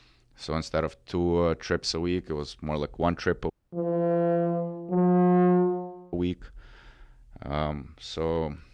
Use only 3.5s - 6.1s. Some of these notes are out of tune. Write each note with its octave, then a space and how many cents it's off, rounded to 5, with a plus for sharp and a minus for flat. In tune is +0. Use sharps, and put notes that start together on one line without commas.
F3 -40
F3 +45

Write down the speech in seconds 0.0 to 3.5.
So instead of two uh, trips a week, it was more like one trip a